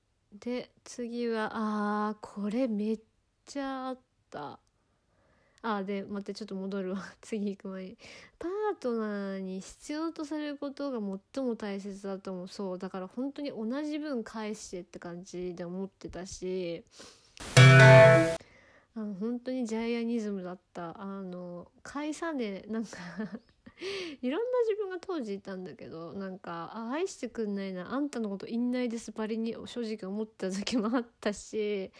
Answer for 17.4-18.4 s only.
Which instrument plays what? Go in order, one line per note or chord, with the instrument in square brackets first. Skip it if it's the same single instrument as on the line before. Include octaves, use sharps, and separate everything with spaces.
[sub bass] C3 [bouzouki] E3
[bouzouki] A3